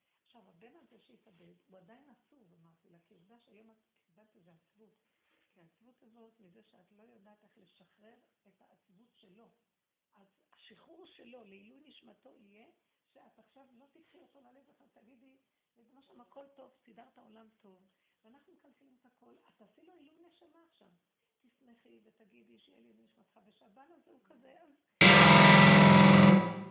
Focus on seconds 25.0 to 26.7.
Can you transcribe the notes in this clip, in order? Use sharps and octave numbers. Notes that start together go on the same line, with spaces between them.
F3 G3